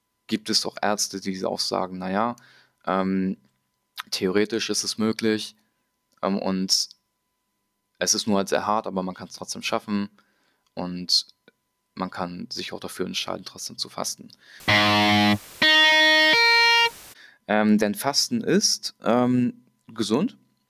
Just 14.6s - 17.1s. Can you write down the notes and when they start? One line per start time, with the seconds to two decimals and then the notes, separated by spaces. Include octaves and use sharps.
14.69 G#2
15.62 D#4
16.33 A#4